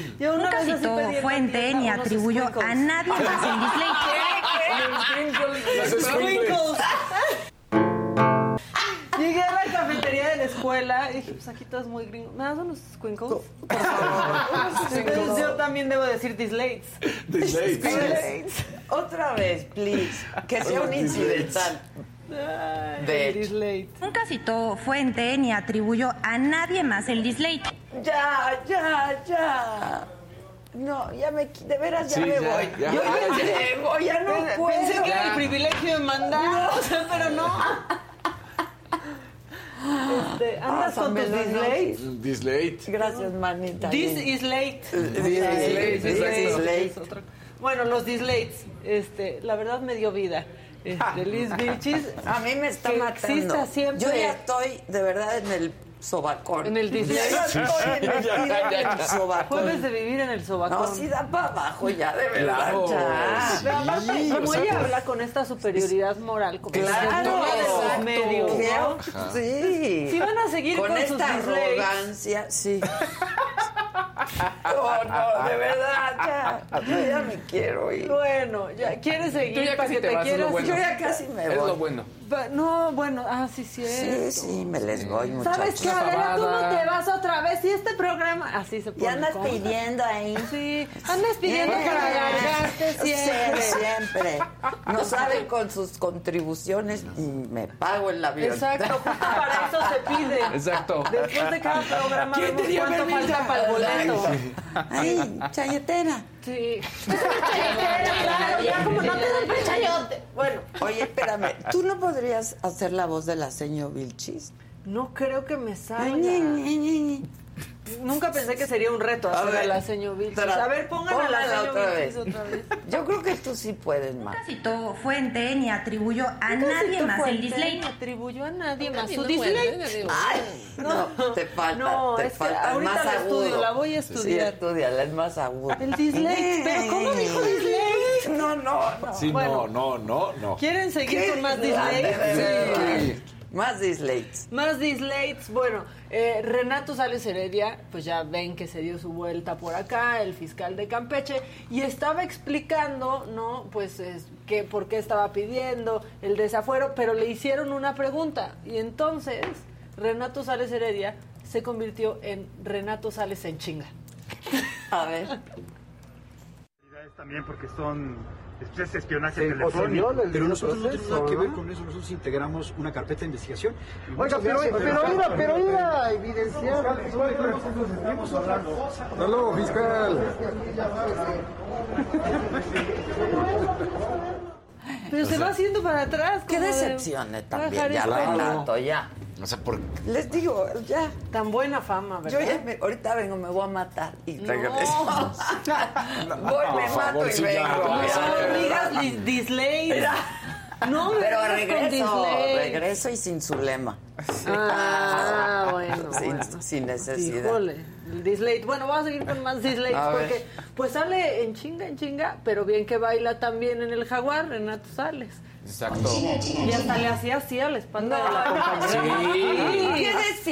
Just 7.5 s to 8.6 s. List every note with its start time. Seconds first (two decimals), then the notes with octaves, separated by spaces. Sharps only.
7.72 A2 C#3 F3
8.17 C3 A3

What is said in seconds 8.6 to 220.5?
Llegué a la cafetería de la escuela y dije, pues aquí todo es muy gringo. ¿Me das unos squinkles? Por favor. Entonces yo también debo decir dislates. Dislates. Otra vez, please. Que sea un incidental. Ay, De hecho. dislate. Nunca citó fuente ni atribuyó a nadie más el dislate. Ya, ya, ya. No, ya me, de veras ya Sí, me ya, voy. ya. Yo ya llego, ya no puedo. Pensé que era el privilegio de mandar, o sea, pero no. Este, ¿Andas con tus dislates? Dislate. Gracias, manita. This is late. This is late, This exacto. is late. es otra- Bueno, los dislates, este, la verdad me dio vida. Este, Liz Vilchis. A mí me está que matando. exista siempre. Yo ya estoy de verdad en el sobacón. En el estoy metida en el sobacón. Jueves de vivir en el sobacón. No, sí da para abajo ya, de verdad. Claro. ya. Pero aparte, Sí, como o sea, ella pues- habla con esta superioridad moral, como Claro, los medios, ¿no? Sí. Si van a seguir con, con sus esta dislikes. arrogancia, sí. No, no, de verdad, ya. Yo ya me quiero ir. Bueno, ya quieres Tú seguir ya para que te te es quieras. bueno. Yo ya casi me Es lo voy. bueno. No, bueno, ah, sí, sí. Sí, sí, me les voy, muchachos. ¿Sabes qué, Adela? ¿Cómo te vas otra vez? Y este programa. Así se pone. Y andas pidiendo ahí. Sí, andas pidiendo Eh, para alargarte siempre. Siempre. No saben con sus contribuciones y me pago el avión. Exacto, justo para eso se pide. Exacto. Después de cada programa ¿Quién te dio cuánto falta para el boleto. Ay, chayotera. Sí. claro, ya como no te dan el chayote. Bueno, Oye, espérame, ¿tú no podrías hacer la voz de la señor Vilchis? no creo que me salga. Nunca pensé que sería un reto hacer a ver, la señor Vilchis. A ver, pongan a la señor otra vez. otra vez. Yo creo que tú sí puedes más. Nunca citó fuente ni atribuyó a nadie más el dislike. ni atribuyó a nadie más su nadie- Ay, no, te falta, No, te es que ahorita más la agudo. estudio, la voy a estudiar. Sí, estudiala, es más agudo. El dislike, pero ¿cómo dijo dislike? No, no, no. Sí, Bueno. no, no, no, no. ¿Quieren seguir con más de verdad. dislikes? Más dislikes. Más dislikes. Bueno, eh, Renato Sales Heredia, pues ya ven que se dio su vuelta por acá, el fiscal de Campeche, y estaba explicando, ¿no? Pues es, que por qué estaba pidiendo el desafuero, pero le hicieron una pregunta. Y entonces, Renato Sales Heredia se convirtió en Renato Sales en chinga. A ver. también porque son es espionaje telefónico. Pero nosotros no tenemos nada que ver con eso, nosotros integramos una carpeta de investigación. Oiga, pero, pero iba, pero iba a evidenciar. Estamos hablando. Hasta luego, fiscal. Pero se va haciendo para atrás. Qué decepción eh, también, ya. Renato, ya. O sea, por Les digo, ya. Tan buena fama, Yo ¿verdad? ya me- ahorita vengo, me voy a matar y No. regreso. Voy, me mato favor, y sí, vengo. No digas dis- dislikes. No, me Pero regreso, regreso y sin su lema. Ah, bueno. Sin, bueno. sin necesidad. Híjole, el dislate. Bueno, vamos a seguir con más A ver. porque pues sale en chinga, en chinga, pero bien que baila también en el jaguar, Renato Sales. Exacto. Y hasta le hacía así a la espalda de la compañera. Sí. Qué Así.